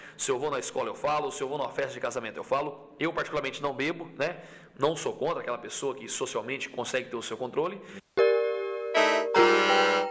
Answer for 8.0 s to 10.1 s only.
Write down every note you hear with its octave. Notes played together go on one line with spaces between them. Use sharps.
G4 A#4 D5
A3 D#4 E4
G#2 G3 F4 A#4 A#5
B4 G5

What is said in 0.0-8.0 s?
Se eu vou na escola, eu falo. Se eu vou numa festa de casamento, eu falo. Eu, particularmente, não bebo, né? Não sou contra aquela pessoa que socialmente consegue ter o seu controle.